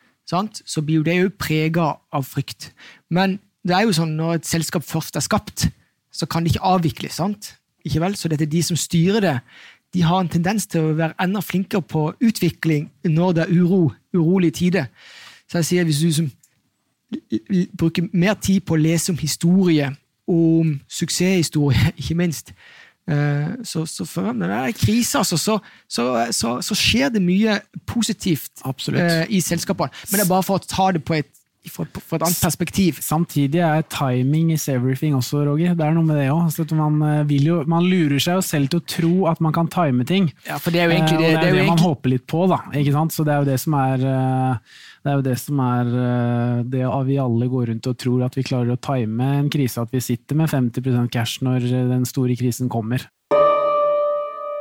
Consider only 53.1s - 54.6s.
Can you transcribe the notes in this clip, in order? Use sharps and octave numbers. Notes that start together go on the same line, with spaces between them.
D5 D#5